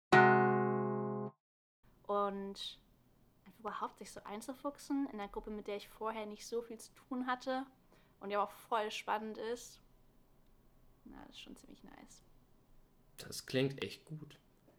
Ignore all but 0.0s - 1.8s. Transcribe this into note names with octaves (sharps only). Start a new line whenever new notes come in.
C3 G#3 F#4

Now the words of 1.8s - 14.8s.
Und einfach überhaupt sich so einzufuchsen in einer Gruppe, mit der ich vorher nicht so viel zu tun hatte und die auch voll spannend ist. Na, das ist schon ziemlich nice. Das klingt echt gut.